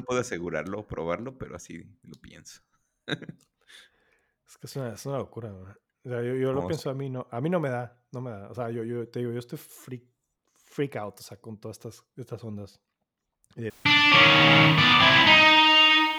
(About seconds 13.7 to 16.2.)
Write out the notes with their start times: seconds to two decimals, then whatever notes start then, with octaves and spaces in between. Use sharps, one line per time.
13.86 D4
14.12 D#3 C#4
14.78 B3 D5
15.00 C4 E4
15.27 D#4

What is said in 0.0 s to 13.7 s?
puedo asegurarlo o probarlo, pero así lo pienso. es que es una, es una locura. ¿no? O sea, yo, lo pienso a mí, no, a mí no me da, no me da. O sea, yo, yo te digo, yo estoy freak, freak out, o sea, con todas estas, estas ondas. eh,